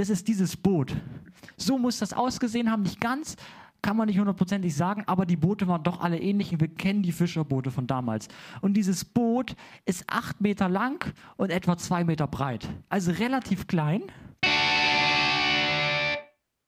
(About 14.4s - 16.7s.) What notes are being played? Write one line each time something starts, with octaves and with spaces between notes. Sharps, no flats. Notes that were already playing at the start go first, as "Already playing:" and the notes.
D4 F#4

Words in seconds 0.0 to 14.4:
Das ist dieses Boot. So muss das ausgesehen haben, nicht ganz, kann man nicht hundertprozentig sagen, aber die Boote waren doch alle ähnlich und wir kennen die Fischerboote von damals. Und dieses Boot ist acht Meter lang und etwa zwei Meter breit. Also relativ klein,